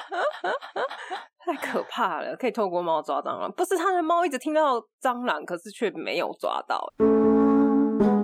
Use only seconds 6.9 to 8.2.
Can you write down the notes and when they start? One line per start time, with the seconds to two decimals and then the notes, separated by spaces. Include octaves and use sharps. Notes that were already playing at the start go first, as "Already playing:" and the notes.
6.99 A3 C#4
7.24 A3
8.00 G#3 B3